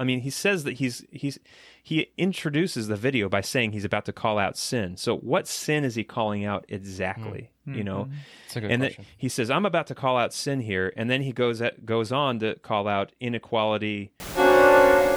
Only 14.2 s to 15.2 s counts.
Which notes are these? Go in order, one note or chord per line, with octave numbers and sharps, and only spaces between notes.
A#3 C#4 D4 F#4 C5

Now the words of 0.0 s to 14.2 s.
I mean, he says that he's he's he introduces the video by saying he's about to call out sin. So what sin is he calling out exactly? Hmm. You hmm. know, hmm. It's a good and question. he says, "I'm about to call out sin here," and then he goes at, goes on to call out inequality,